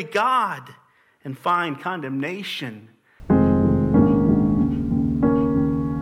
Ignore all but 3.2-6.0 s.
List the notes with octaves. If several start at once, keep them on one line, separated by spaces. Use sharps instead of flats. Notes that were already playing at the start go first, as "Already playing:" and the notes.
F1 F2 C3 D#3 G#3 C4
F1 F2 C3 D#3
A#1 G#2 D#3 A#3 C#4
A#1 G#2 D#3
D#2 C#3
D#2 C#3
D#2 C#3 A#3 C#4
D#2 C#3